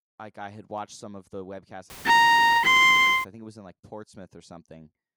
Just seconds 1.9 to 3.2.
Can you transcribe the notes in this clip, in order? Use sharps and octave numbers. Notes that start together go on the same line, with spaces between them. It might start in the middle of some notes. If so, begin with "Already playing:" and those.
A#5
C6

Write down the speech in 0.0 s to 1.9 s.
like i had watched some of the webcasts.